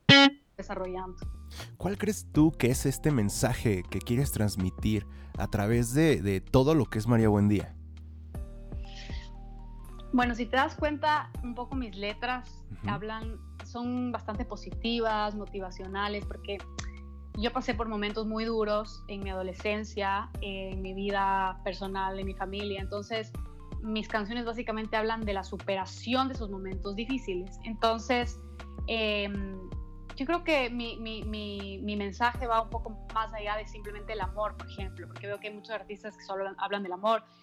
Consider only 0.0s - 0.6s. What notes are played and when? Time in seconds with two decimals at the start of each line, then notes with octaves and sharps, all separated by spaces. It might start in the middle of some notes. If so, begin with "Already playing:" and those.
0.10 C#4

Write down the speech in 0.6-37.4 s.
desarrollando. ¿Cuál crees tú que es este mensaje que quieres transmitir a través de, de todo lo que es María Buendía? Bueno, si te das cuenta, un poco mis letras hablan, son bastante positivas, motivacionales, porque yo pasé por momentos muy duros en mi adolescencia, en mi vida personal, en mi familia. Entonces, mis canciones básicamente hablan de la superación de esos momentos difíciles. Entonces, em, yo creo que mi, mi, mi, mi, mensaje va un poco más allá de simplemente el amor, por ejemplo, porque veo que hay muchos artistas que solo hablan del amor